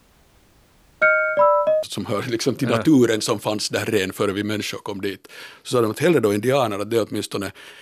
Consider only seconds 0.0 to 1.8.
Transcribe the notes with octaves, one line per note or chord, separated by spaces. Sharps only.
D#5 F6 G6 C#7
D5 B5 E6
D#5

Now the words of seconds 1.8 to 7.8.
som hör liksom till naturen som fanns där ren före vi människor kom dit. Så sa de att hellre då indianer, att det åtminstone